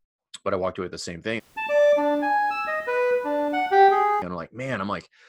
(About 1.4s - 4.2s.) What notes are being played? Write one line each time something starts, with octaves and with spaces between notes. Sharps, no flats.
A5
D5
D4
G#5
E6
D#5
B4
D4
F#5
G4
G#4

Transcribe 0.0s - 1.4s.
but I walked away with the same thing.